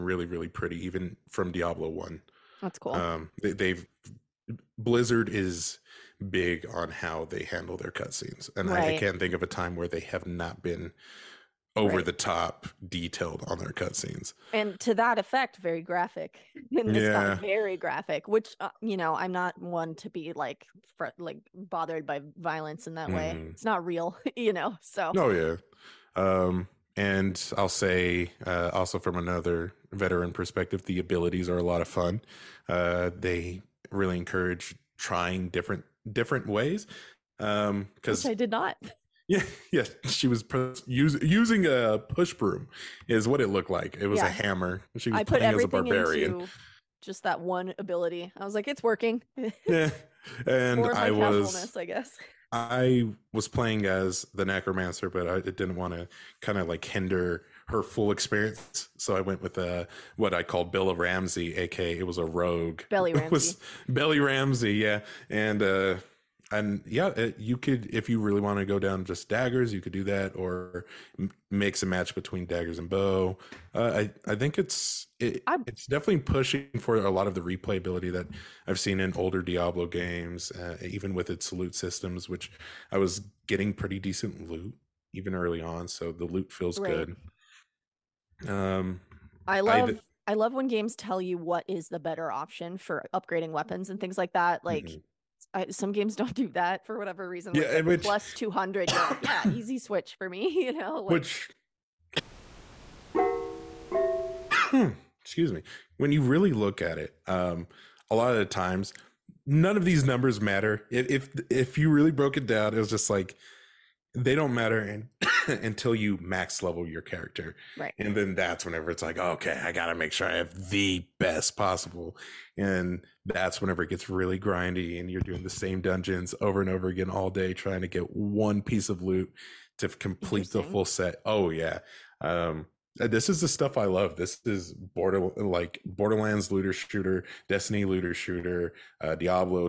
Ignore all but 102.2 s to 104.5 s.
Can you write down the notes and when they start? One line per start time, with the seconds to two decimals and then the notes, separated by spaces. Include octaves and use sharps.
103.15 E4 G4 A#4 F#5
103.92 F#4 G4 E5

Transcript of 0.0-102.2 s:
really, really pretty, even from Diablo One. that's cool. Um, they, they've Blizzard is big on how they handle their cutscenes, and I, I can't think of a time where they have not been over Right. the top detailed on their cutscenes. and to that effect, very graphic. And this Yeah. very graphic, which uh, you know, I'm not one to be like fr- like bothered by violence in that way. Mhm. It's not real, you know. So Oh yeah. Um, and I'll say uh, also from another veteran perspective, the abilities are a lot of fun. Uh, they really encourage trying different different ways. Um, because which I did not. yeah, yeah, she was pu- use, using a push broom is what it looked like. It was Yeah. a hammer. She was I put playing as a barbarian. just that one ability. I was like, it's working. Yeah, and I was I guess. I was playing as the necromancer, but I didn't want to kind of like hinder her full experience. So I went with uh, what I called Bella Ramsey, aka it was a rogue. Belly It was Ramsey. Belly Ramsey, yeah, and uh, and yeah, it, you could if you really want to go down just daggers, you could do that, or m- mix a match between daggers and bow. Uh, I I think it's it, I- it's definitely pushing for a lot of the replayability that I've seen in older Diablo games, uh, even with its loot systems, which I was getting pretty decent loot even early on, so the loot feels Right. good. Um, I love th- I, love when games tell you what is the better option for upgrading weapons and things like that. Like Mhm. I, some games don't do that for whatever reason. Yeah, like which- plus 200, like, yeah, easy switch for me, you know. Like, which